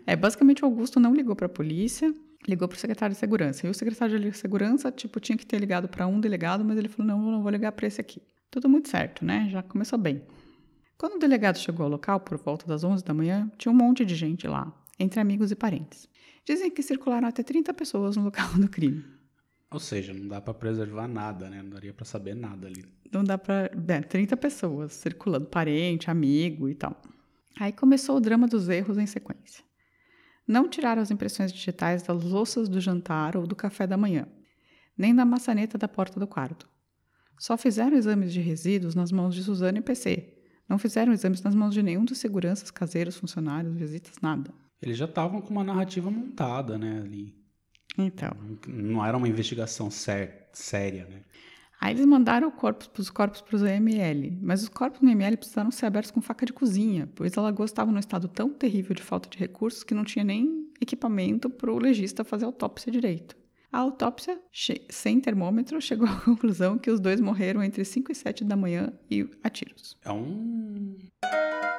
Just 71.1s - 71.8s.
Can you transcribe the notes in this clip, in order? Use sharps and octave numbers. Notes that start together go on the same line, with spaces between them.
F#5
D#4 F5
B4
F5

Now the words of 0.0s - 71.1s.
É, basicamente o Augusto não ligou para a polícia, ligou para o secretário de segurança. E o secretário de segurança, tipo, tinha que ter ligado para um delegado, mas ele falou: não, não vou ligar para esse aqui. Tudo muito certo, né? Já começou bem. Quando o delegado chegou ao local, por volta das 11 da manhã, tinha um monte de gente lá, entre amigos e parentes. Dizem que circularam até 30 pessoas no local do crime. Ou seja, não dá para preservar nada, né? Não daria para saber nada ali. Não dá para. É, 30 pessoas circulando, parente, amigo e tal. Aí começou o drama dos erros em sequência. Não tiraram as impressões digitais das louças do jantar ou do café da manhã, nem da maçaneta da porta do quarto. Só fizeram exames de resíduos nas mãos de Suzana e PC. Não fizeram exames nas mãos de nenhum dos seguranças, caseiros, funcionários, visitas, nada. Eles já estavam com uma narrativa montada, né, ali. Então. Não era uma investigação sé séria, né? Aí eles mandaram corpos, os corpos para os EML, mas os corpos no EML precisaram ser abertos com faca de cozinha, pois Alagoas estava num estado tão terrível de falta de recursos que não tinha nem equipamento para o legista fazer autópsia direito. A autópsia, sem termômetro, chegou à conclusão que os dois morreram entre 5 e 7 da manhã e a tiros. É um,